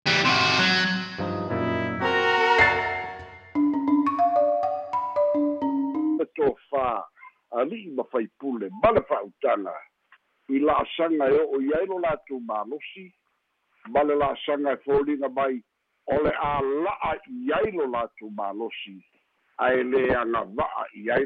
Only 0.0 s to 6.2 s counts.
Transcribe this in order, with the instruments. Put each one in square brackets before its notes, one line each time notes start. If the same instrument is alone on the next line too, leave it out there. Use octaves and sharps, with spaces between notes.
[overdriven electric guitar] E3 G3
C3 F#4
F#3
[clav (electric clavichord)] G2 F3 D#4
[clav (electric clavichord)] F#2 A#2 D#4 [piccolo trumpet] E4
[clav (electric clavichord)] C4 [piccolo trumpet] F#4 [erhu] A#4
[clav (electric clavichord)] E5 F#5 [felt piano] A6 C7
[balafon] D4
C#4
D4
C#6
F5
D5
F#5
B5
D5
D4
C#4
D#4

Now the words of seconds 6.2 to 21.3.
le tofā ali'i ma faipule ma le fa'autaga i la'asaga e o'o i ai lo latou malosi ma le la'asaga e foliga mai o le āla'a i ai lo latou malosi ae lē agava'a i ai